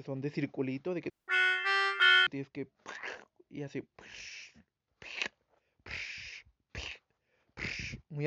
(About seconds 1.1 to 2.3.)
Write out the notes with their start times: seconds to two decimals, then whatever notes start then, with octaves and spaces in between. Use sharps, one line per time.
1.29 F#4 F6 A6 C7 E7 G7
1.65 G4
2.00 F#4 F6 A6 C7 E7 G7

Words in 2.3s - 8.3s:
tienes que, y así, muy